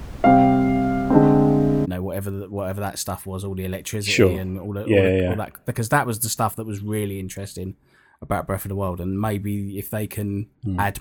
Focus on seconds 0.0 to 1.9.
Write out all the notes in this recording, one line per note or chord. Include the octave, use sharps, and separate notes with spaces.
C3 G3 C4 F5
D3 G#3 C4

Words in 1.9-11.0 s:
know whatever the, whatever that stuff was, all the electricity Sure. and all, the, Yeah, all, the, yeah, all that, because that was the stuff that was really interesting about Breath of the Wild, and maybe if they can Hmm. add